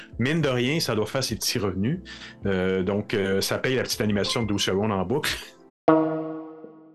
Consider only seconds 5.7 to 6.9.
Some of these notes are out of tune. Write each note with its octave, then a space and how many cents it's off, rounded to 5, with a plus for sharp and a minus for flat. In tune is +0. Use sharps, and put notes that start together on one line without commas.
D#3 +30